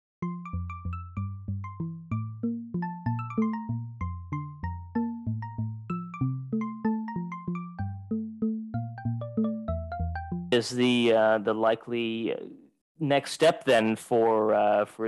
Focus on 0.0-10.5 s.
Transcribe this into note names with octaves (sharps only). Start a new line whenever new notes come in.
F3 C6
D6
F2
D6
F2
E6
G2 D6
G2
C6
E3
A2 D6
A#3
F3
A5
A#2 A5
E6
D6
A3 C6
A#5
A#2
F2 C6
D3 C6
F2 A#5
A#3 A5
A2
A#5
A2
F3 E6
D6
C3
A3
C6
A3 A5
A#5
F3
C6
F3
D6
G2 G5
A3
A3
A#2 F5
G5
A#2
D5
A3
D5
E2 E5
F5
E2
G5
F3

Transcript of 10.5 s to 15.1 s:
as the uh, the likely next step then for uh, for